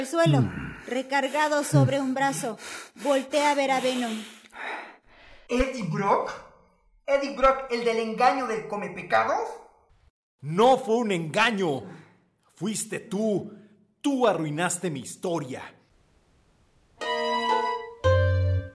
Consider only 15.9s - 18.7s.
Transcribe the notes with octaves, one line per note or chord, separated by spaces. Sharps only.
A#3 D#5 B5
A4 B4
F#2 C5 D5